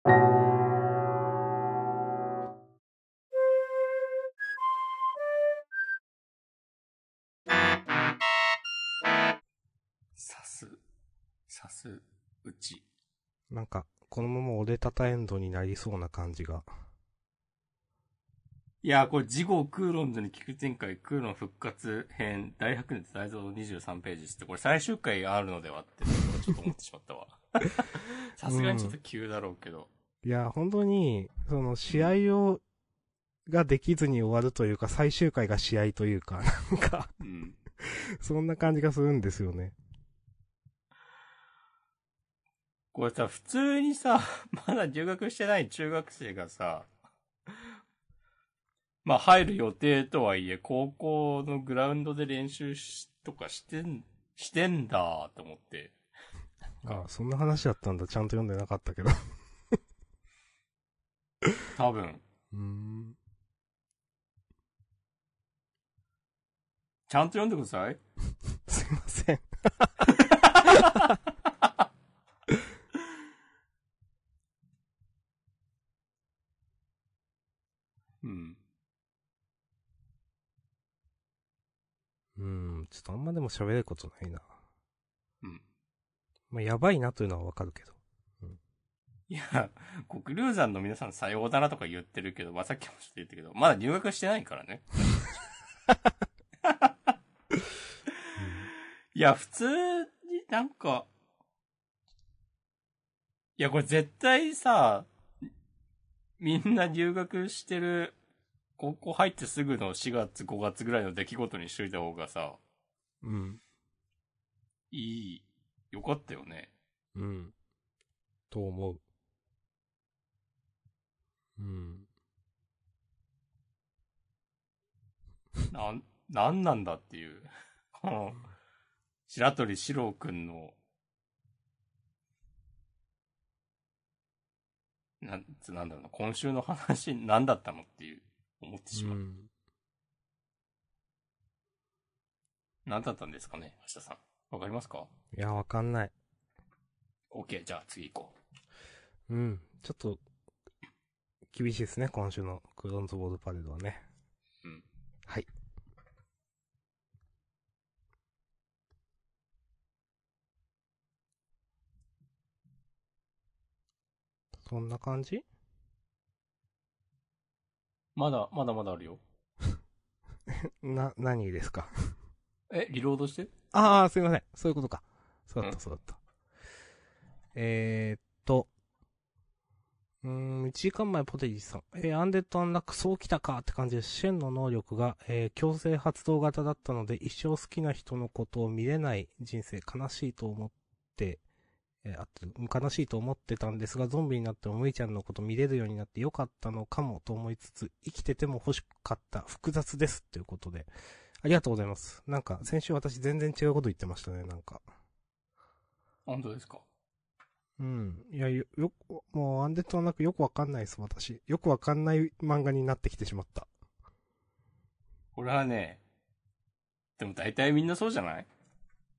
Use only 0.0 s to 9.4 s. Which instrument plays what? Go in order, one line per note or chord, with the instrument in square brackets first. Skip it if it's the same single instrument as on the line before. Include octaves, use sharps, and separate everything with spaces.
[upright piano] A1 B2 A#6
[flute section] C5
G#6
C6
D5
G6
[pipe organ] F#2 E3 F3 B3 E4 A6
B2 D3 D#3
E5 A#5 C6 C#6
F6
D#3 A3 B3 E4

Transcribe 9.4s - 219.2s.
さす、さす、うち。なんか、このまま折れたたエンドになりそうな感じが。いやー、これ、事後クーロンズに聞く展開、クーロン復活編、大白熱大蔵23ページって、これ最終回あるのではって、ちょっと思ってしまったわ。さすがにちょっと急だろうけど。いや、本当に、その、試合を、ができずに終わるというか、最終回が試合というか、なんか、うん。そんな感じがするんですよね。これさ、普通にさ、まだ入学してない中学生がさ、まあ入る予定とはいえ、高校のグラウンドで練習し、とかしてん、してんだと思って。あそんな話だったんだ。ちゃんと読んでなかったけど。多分。うーん。ちゃんと読んでください。すいません。うん。うーん、ちょっとあんまでも喋れることないな。うん。まあ、やばいなというのはわかるけど。いや、国流山の皆さんさようだなとか言ってるけど、まあ、さっきもちょっと言ったけど、まだ入学してないからね。いや、普通になんか、いや、これ絶対さ、みんな入学してる、高校入ってすぐの4月5月ぐらいの出来事にしといた方がさ、うん。いい、よかったよね。うん。と思う。うん。なん、なんなんだっていう。この、白鳥四郎くんの、なんつ、なんだろうな、今週の話何だったのっていう、思ってしまう。うん。何だったんですかね、明日さん。わかりますか？いや、わかんない。?OK、じゃあ次行こ うん。ちょっと、厳しいですね、今週のクロンズボールパレードはね。う。うん。はい。そんな感じ？まだ、まだまだあるよ。な、何ですか？え、リロードして？ああ、すいません。そういうことか。そうだっうんた、そうだった。えー、っと。うん、1時間前ポテジさん。えー、アンデッドアンラックそうきたかって感じで、シェンの能力が、えー、強制発動型だったので、一生好きな人のことを見れない人生悲しいと思って、えーあと、悲しいと思ってたんですが、ゾンビになってもむいちゃんのこと見れるようになってよかったのかもと思いつつ、生きてても欲しかった、複雑ですっていうことで、ありがとうございます。なんか、先週私全然違うこと言ってましたね、なんか。本当ですか？うん。いや、よ、よ、もう、アンデッドはなくよくわかんないです、私。よくわかんない漫画になってきてしまった。これはね、でも大体みんなそうじゃない？